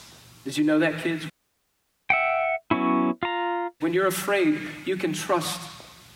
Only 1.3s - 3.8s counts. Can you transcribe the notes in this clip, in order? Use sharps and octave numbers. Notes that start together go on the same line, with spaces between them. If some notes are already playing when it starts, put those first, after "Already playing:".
E5 F#5 G5
F#3 B3 C#4 E4
F4 A#5